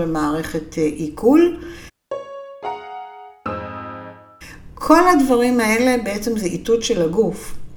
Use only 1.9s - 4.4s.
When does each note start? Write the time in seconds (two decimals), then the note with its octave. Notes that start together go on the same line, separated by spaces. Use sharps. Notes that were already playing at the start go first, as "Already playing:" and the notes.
2.11 C#5
2.63 G#4 F5 F#5 A#5
3.46 F2 G#2 C4 G#4 D#6 E6